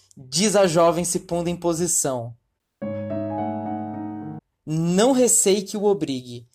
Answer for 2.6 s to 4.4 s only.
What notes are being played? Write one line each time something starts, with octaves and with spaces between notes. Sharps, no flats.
G#2 C#5
D#4 E5
G#5
A3 F#5
D#4 F#5
D#4
D#3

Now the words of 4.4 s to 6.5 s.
Não receie que o obrigue.